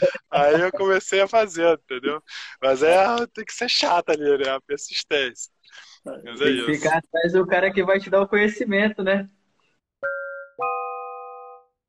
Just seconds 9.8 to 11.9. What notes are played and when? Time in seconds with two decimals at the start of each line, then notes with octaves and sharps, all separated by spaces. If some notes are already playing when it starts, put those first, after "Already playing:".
10.03 C#5 F6 G6
10.59 B4 F5 G5 C6 D#6 D#7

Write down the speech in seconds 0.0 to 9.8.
Aí eu comecei a fazer, entendeu? Mas é, tem que ser chato ali, né? A persistência. Mas é tem que ficar atrás do cara que vai te dar o conhecimento, né?